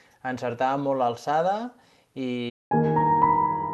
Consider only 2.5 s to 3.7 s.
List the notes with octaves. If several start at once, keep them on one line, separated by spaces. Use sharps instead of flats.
D#3 A#3 G#5
A#5
B5